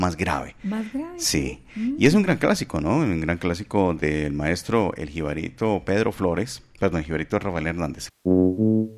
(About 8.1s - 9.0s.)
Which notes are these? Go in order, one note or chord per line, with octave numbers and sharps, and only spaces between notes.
F#2
A2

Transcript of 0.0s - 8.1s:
más grave. Más grave. Sí. Mm. Y es un gran clásico, ¿no? Un gran clásico del maestro el jibarito Pedro Flores, perdón, el jibarito Rafael Hernández.